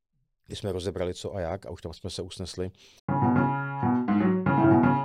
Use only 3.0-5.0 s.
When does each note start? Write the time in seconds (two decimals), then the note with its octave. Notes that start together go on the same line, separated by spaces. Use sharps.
3.09 C#3
3.22 B2
3.36 C#3
3.83 B2
4.08 G#2
4.20 F#3
4.46 C#3
4.58 A2
4.64 C#3
4.71 B2
4.83 C#3